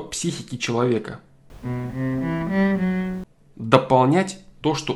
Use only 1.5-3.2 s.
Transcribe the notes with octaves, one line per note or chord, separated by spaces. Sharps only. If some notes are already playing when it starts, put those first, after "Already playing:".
B2
C3
E3
G3
F#3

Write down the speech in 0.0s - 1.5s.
психики человека.